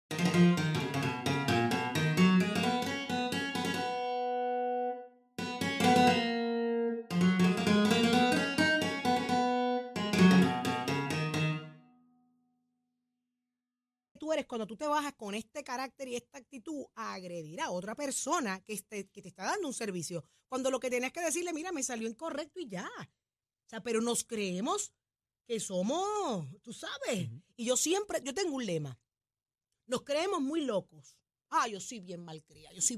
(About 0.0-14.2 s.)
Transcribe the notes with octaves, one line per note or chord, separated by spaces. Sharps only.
D#3
F3
D#3
F3
D#3
B2
C#3
C#3
B2
C#3
A#2
B2
D#3
F#3
G#3
A#3
B3
B3
C#4
B3
C#4
B3
C#4
B3
B3
C#4
A#3
B3
B3
A#3
F3
F#3
F#3
G#3
A#3
G#3
B3
A#3
A#3
B3
D#4
C#4
D#4
C#4
B3
C#4
B3
G#3
G#3
F#3
C#3
B2
B2
C#3
D#3
D#3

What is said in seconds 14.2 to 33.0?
tú eres cuando tú te bajas con este carácter y esta actitud a agredir a otra persona que, esté- que te está dando un servicio? Cuando lo que tenías que decirle, mira, me salió incorrecto y ya. Sea, pero nos creemos que somos, tú sabes. Y yo siempre, yo tengo un lema. Nos creemos muy locos. Ah, yo soy bien malcriada, yo soy